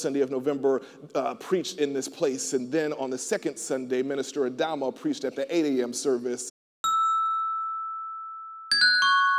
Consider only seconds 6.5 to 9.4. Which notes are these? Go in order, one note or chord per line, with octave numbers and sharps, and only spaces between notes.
E6
G#6
F#6
C#6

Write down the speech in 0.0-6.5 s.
Sunday of November, uh, preached in this place. And then on the second Sunday, Minister Adama preached at the 8 a.m. service.